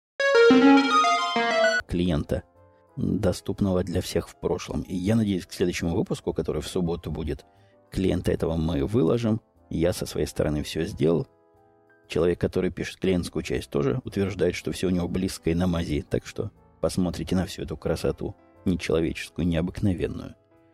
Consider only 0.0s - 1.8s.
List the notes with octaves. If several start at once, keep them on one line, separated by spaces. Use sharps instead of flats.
C#5
A#4
C4
C#4
A#4
D#6
F5
C6
A#3
E5
F#6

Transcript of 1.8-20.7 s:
клиента, доступного для всех в прошлом. И я надеюсь, к следующему выпуску, который в субботу будет, клиента этого мы выложим. Я со своей стороны все сделал. Человек, который пишет клиентскую часть, тоже утверждает, что все у него близко и на мази. Так что посмотрите на всю эту красоту, нечеловеческую, необыкновенную.